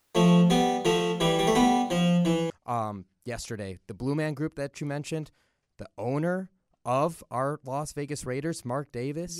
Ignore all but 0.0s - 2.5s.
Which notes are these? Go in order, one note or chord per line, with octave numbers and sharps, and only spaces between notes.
F3 A3
G3 B3
F3 A3
E3 G3
G3
A3
G3 B3
F3
E3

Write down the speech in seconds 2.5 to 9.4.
um, yesterday. The Blue Man Group that you mentioned, the owner of our Las Vegas Raiders, Mark Davis.